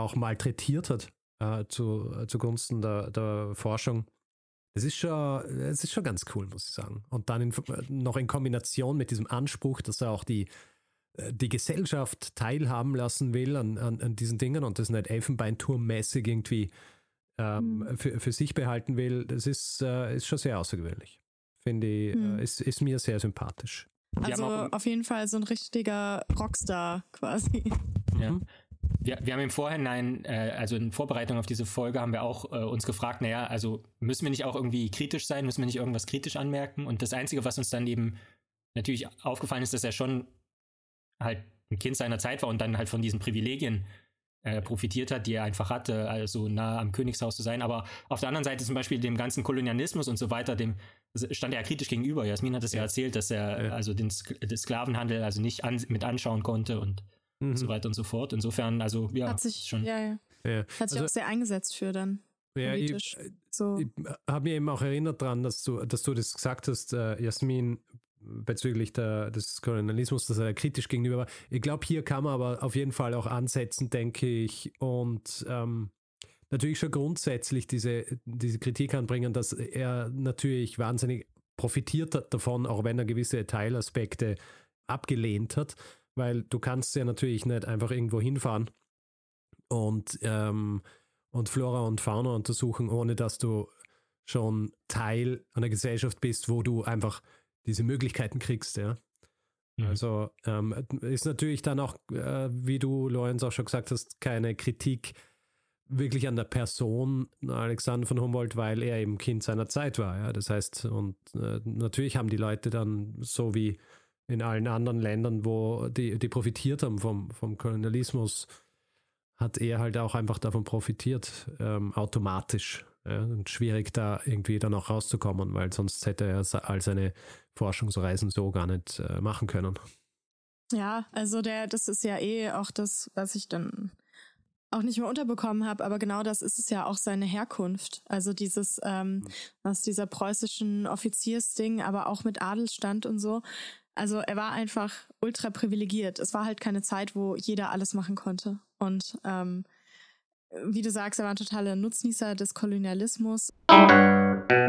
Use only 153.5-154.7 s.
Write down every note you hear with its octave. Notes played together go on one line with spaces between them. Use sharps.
G3 G#3 D#4 E4
G2 C#5 F#5
B2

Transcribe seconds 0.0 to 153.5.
auch malträtiert hat äh, zu, äh, zugunsten der, der Forschung. Das ist schon, das ist schon ganz cool, muss ich sagen. Und dann in, noch in Kombination mit diesem Anspruch, dass er auch die, äh, die Gesellschaft teilhaben lassen will an, an, an diesen Dingen und das nicht Elfenbeinturmmäßig irgendwie ähm, mhm. für, für sich behalten will, das ist, äh, ist schon sehr außergewöhnlich. Finde ich, äh, ist, ist mir sehr sympathisch. Also auf jeden Fall so ein richtiger Rockstar quasi. Ja. Mhm. Wir, wir haben im Vorhinein, äh, also in Vorbereitung auf diese Folge, haben wir auch äh, uns gefragt, naja, also müssen wir nicht auch irgendwie kritisch sein, müssen wir nicht irgendwas kritisch anmerken? Und das Einzige, was uns dann eben natürlich aufgefallen ist, dass er schon halt ein Kind seiner Zeit war und dann halt von diesen Privilegien äh, profitiert hat, die er einfach hatte, also nah am Königshaus zu sein. Aber auf der anderen Seite zum Beispiel dem ganzen Kolonialismus und so weiter, dem stand er ja kritisch gegenüber. Jasmin hat es ja. ja erzählt, dass er ja. also den, den Sklavenhandel also nicht an, mit anschauen konnte und mhm. so weiter und so fort. Insofern, also ja, hat sich schon. Ja, ja. ja. Hat sich also, auch sehr eingesetzt für dann. Ja, ich, so. ich habe mir eben auch erinnert daran, dass du, dass du das gesagt hast, äh, Jasmin, bezüglich der, des Kolonialismus, dass er kritisch gegenüber war. Ich glaube, hier kann man aber auf jeden Fall auch ansetzen, denke ich, und ähm, natürlich schon grundsätzlich diese, diese Kritik anbringen, dass er natürlich wahnsinnig profitiert hat davon, auch wenn er gewisse Teilaspekte abgelehnt hat weil du kannst ja natürlich nicht einfach irgendwo hinfahren und, ähm, und Flora und Fauna untersuchen, ohne dass du schon Teil einer Gesellschaft bist, wo du einfach diese Möglichkeiten kriegst, ja. Mhm. Also ähm, ist natürlich dann auch, äh, wie du, Lorenz, auch schon gesagt hast, keine Kritik wirklich an der Person Alexander von Humboldt, weil er eben Kind seiner Zeit war. Ja? Das heißt, und äh, natürlich haben die Leute dann so wie in allen anderen Ländern, wo die, die profitiert haben vom, vom Kolonialismus, hat er halt auch einfach davon profitiert, ähm, automatisch. Ja, und schwierig da irgendwie dann auch rauszukommen, weil sonst hätte er all seine Forschungsreisen so gar nicht äh, machen können. Ja, also der, das ist ja eh auch das, was ich dann auch nicht mehr unterbekommen habe, aber genau das ist es ja auch seine Herkunft. Also dieses ähm, aus dieser preußischen Offiziersding, aber auch mit Adelsstand und so. Also er war einfach ultra privilegiert. Es war halt keine Zeit, wo jeder alles machen konnte. Und ähm, wie du sagst, er war ein totaler Nutznießer des Kolonialismus